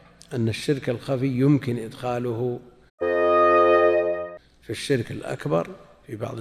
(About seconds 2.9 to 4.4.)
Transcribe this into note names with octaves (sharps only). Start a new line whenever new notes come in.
F2 D#5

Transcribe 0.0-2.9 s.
أن الشرك الخفي يمكن إدخاله